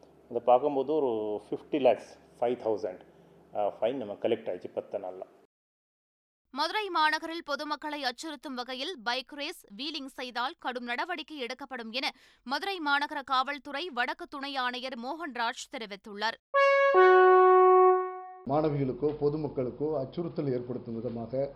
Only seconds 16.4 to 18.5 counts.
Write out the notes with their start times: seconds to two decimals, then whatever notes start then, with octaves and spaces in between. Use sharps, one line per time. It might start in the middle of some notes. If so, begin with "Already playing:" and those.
16.54 C#5
16.94 F#4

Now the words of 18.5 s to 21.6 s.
மாணவிகளுக்கோ பொதுமக்களுக்கோ அச்சுறுத்தல் ஏற்படுத்தும் விதமாக